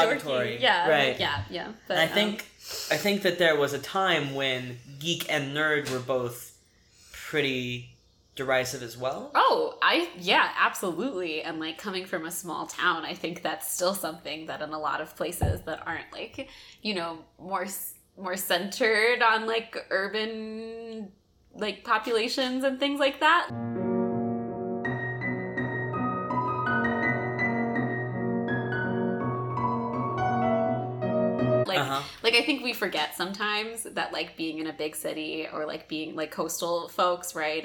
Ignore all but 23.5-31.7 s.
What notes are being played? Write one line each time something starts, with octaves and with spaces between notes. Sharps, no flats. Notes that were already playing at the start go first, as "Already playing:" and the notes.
Already playing: A#2
F#3 A#3
A#2
F#3 A#3
B2 A#6
F#3 B3 B6
B2 A#6
F#3 B3 D#6
B2 B5
D#6
A#3 F#6
A#6
B2 B6
A#3 B6
B2 A#6
F#3 A#3
B2 G#6
F#6
F#3 A#3
B2 C#6
C#6
A#3 B5
B2 C#6
F#5
A#3
E5
B2
F#3 A#3 D#5
B2 D#5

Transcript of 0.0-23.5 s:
derogatory. Yeah, Right. like, yeah, yeah. But I um, think I think that there was a time when geek and nerd were both pretty derisive as well. Oh, I yeah, absolutely. And like coming from a small town, I think that's still something that in a lot of places that aren't like, you know, more more centered on like urban like populations and things like that.